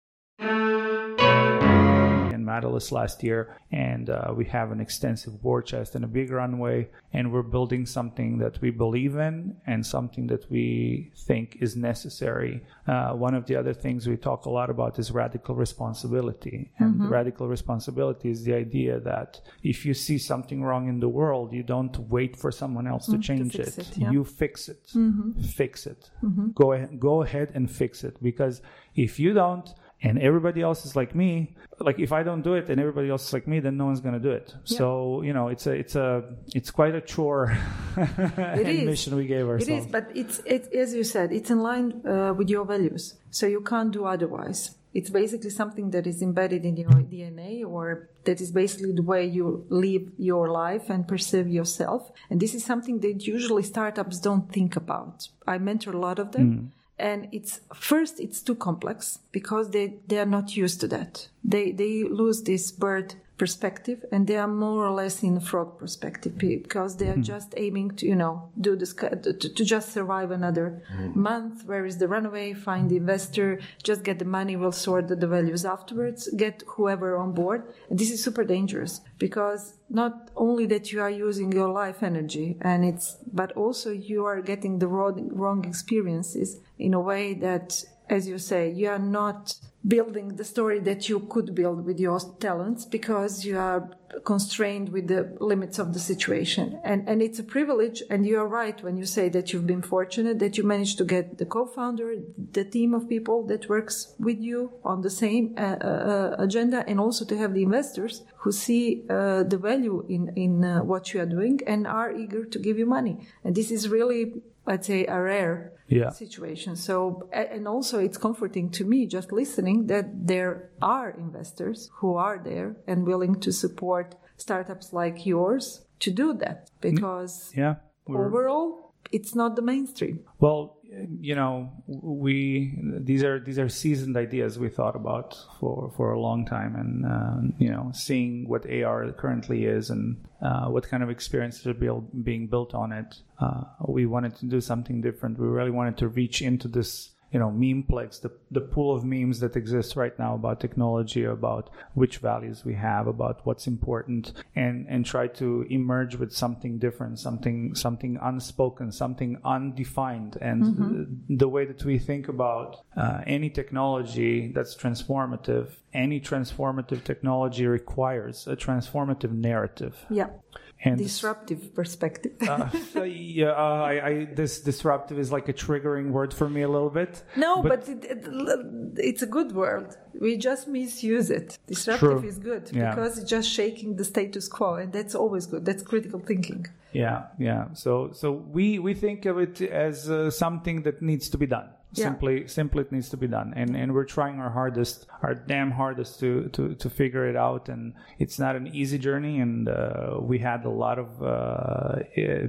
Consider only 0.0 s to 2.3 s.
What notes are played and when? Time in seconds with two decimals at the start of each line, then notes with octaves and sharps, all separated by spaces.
0.40 A3
1.18 B2 A3 B4 C#5
1.61 C#2 F#2 C#3 F3 F#3